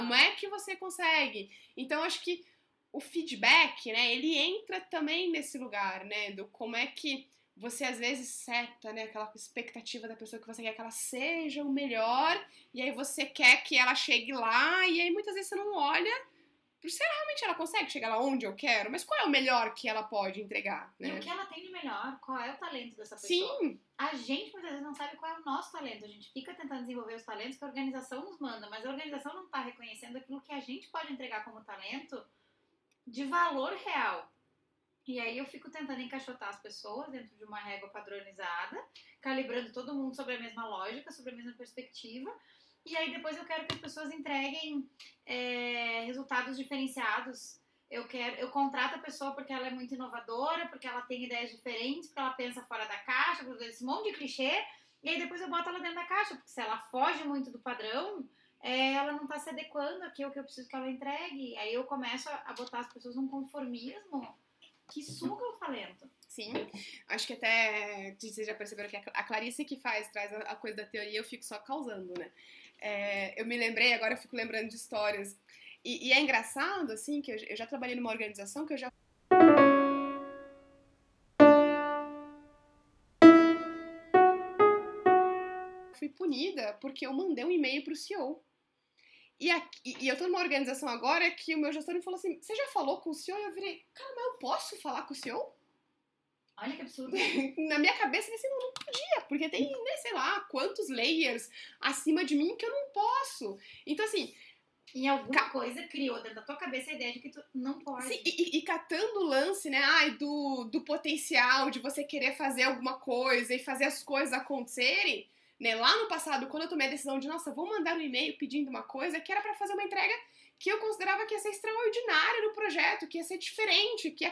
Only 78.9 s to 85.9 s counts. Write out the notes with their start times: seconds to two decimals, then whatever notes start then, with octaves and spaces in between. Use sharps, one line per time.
79.31 F#4
79.40 E4
79.48 D4
79.57 C#4
81.40 D4
83.22 E4
84.14 F#4
84.59 G#4
85.06 F#4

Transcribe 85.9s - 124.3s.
fui punida porque eu mandei um e-mail pro CEO. E, aqui- e eu tô numa organização agora que o meu gestor me falou assim: Você já falou com o CEO? E eu virei, cara, mas eu posso falar com o CEO? Olha que absurdo. Na minha cabeça, eu falei assim, não, não podia, porque tem, né, sei lá, quantos layers acima de mim que eu não posso. Então, assim, Em alguma coisa criou dentro da tua cabeça a ideia de que tu não pode. Sim, e, e- e catando o lance, né? Ai, do, do potencial de você querer fazer alguma coisa e fazer as coisas acontecerem. Né? Lá no passado, quando eu tomei a decisão de, nossa, vou mandar um e-mail pedindo uma coisa, que era pra fazer uma entrega que eu considerava que ia ser extraordinária no projeto, que ia ser diferente, que ia